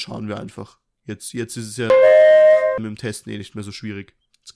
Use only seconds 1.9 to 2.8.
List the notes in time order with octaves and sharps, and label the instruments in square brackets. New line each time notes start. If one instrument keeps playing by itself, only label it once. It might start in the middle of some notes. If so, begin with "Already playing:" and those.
Already playing: [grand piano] C5
[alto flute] D#5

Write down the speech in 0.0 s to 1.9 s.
schauen wir einfach. Jetzt, jetzt ist es ja